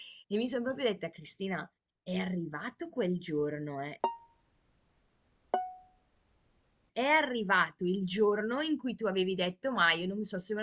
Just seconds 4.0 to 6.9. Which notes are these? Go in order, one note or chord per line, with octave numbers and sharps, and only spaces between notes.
A#5
F#5